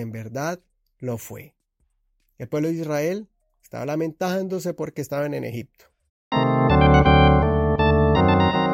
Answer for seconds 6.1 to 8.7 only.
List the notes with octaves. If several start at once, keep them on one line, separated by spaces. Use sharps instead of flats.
C3 D#3 A3 C4 A#5
D2 D3 F#3 C4 A5
G5
F#5
D2 D3 F#3 C4 G5
D#2 D3 A3
D#2 D3 A3 A5
F#2 D#3 F#3 C4 A#5
A5
A#5
D#3 F#3 C4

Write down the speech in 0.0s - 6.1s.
en verdad lo fue. El pueblo de Israel estaba lamentándose porque estaban en Egipto.